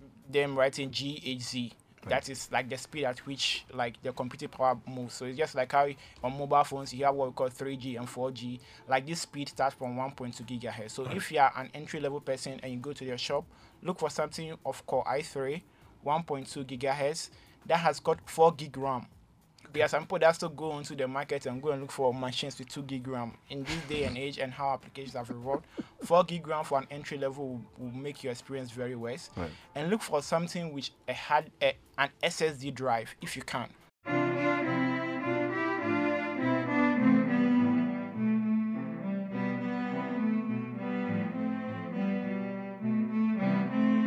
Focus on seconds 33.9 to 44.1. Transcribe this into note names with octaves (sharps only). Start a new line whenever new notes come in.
C3 E3 D4 F4
D4 F4
C3 F3 C4 E4
B2 D4 F4
E4 G4
A2 F3 D4 F4
B2 C4 E4
B3 D4
C3 E3 A3 C4
G3 B3
A2 E3
G3
B2 A3
A3
C3 E3
G3
B2 G3 B3
G3 B3
C3 E3
A3
B2 A3
G3 B3
A2 F3
A3 C4
A2 F3
G3 B3
B2 G3
B2 A3
A3
C3 E3 G3 B3
A3 C4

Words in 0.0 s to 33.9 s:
them writing GHz. That is like the speed at which like the computing power moves. So it's just like how on mobile phones you have what we call 3G and 4G. Like this speed starts from 1.2 gigahertz. So if you are an entry level person and you go to your shop, look for something of Core i3, 1.2 gigahertz that has got 4 gig RAM. There are some people that still go into the market and go and look for machines with 2 gig RAM. In this day and age and how applications have evolved, 4 gig RAM for an entry level will, will make your experience very worse. Right. And look for something which a, an SSD drive if you can.